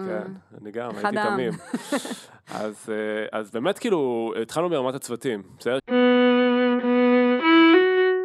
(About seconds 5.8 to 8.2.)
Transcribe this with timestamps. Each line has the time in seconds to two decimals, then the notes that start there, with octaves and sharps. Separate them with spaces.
5.90 B3
6.82 B3
7.43 E4
7.73 F#4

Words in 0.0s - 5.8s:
כן, אני גם, הייתי. תמים. אז, אה, אז באמת כאילו, התחלנו ברמת הצוותים, בסדר?